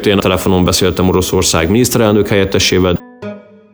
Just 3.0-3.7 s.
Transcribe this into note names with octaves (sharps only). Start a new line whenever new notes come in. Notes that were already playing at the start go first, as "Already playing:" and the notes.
Already playing: B3
G#3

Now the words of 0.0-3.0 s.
én a telefonon beszéltem Oroszország miniszterelnök helyettesével,